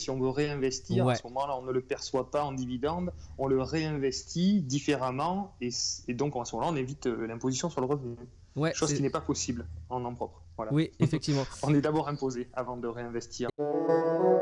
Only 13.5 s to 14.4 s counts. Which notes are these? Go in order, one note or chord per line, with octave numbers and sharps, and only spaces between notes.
D3
E3
E3
E3
F#3